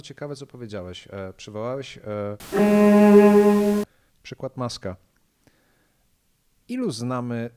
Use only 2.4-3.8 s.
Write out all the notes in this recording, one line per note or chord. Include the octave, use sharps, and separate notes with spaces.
G#3